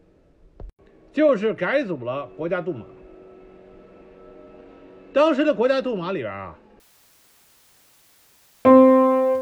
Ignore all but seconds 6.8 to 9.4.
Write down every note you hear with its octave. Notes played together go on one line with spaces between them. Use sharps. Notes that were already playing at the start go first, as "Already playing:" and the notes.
C4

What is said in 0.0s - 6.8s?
就是改组了国家杜马。当时的国家杜马里边啊。